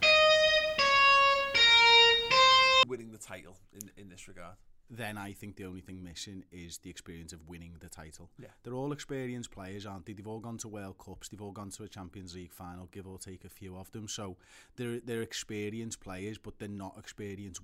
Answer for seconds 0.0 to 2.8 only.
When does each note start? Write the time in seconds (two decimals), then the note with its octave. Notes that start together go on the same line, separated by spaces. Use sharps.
0.03 D#5
0.79 C#5
1.55 A#4
2.32 C5